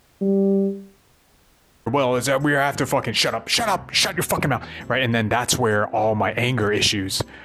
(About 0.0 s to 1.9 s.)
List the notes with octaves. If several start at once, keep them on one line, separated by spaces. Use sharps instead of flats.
G3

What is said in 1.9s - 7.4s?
Well, is that we have to fucking shut up, shut up, shut your fucking mouth, right? And then that's where all my anger issues